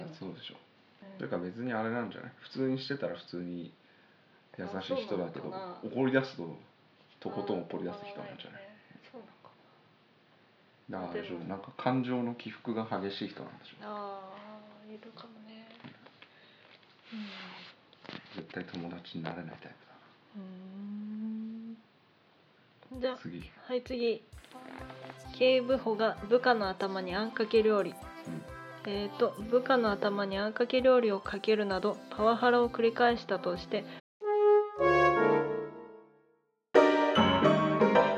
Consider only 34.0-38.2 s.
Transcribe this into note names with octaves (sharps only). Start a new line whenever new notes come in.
G#4
D2 F4 C#5
D3 G#3 A#3 E4 A4 A#4
D4 F#4 G4 A#4 D5 D#5
C#2 F#2 C#5 E6 F#7
D#3 G3 A3 D#5 C#6
G3 G#3 C4 A#4
B4 C5 D5 E5 G5 A#5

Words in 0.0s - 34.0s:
やそうでしょ。うん。というか別にあれなんじゃない？普通にしてたら普通に優しい人だけどあそうなのかな？怒り出すととことん怒り出す人なんじゃない？だかでしょでも。なんか感情の起伏が激しい人なんでしょああいるかもね。絶対友達になれないタイうんうん。じゃあ次。はい次。警部補が部下の頭にあんかけ料理。えー、と部下の頭にあんかけ料理をかけるなどパワハラを繰り返したとして